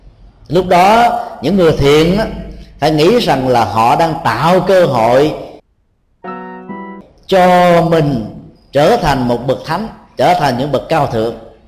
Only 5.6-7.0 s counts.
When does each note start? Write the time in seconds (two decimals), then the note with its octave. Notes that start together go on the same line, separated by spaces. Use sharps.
6.24 F#3 B3 F5 A#5 E6
6.69 G3 E4 B4 B5